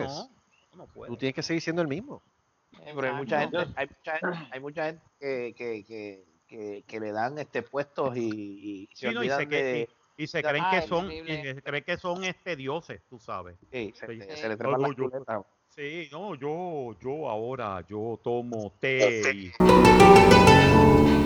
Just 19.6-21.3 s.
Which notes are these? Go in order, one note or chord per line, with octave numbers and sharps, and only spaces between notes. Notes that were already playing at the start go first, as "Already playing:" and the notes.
Already playing: B1 F#3
B4
B3
A4
E2 G4
A4
F#1
B4
C#3 A4
D2
D2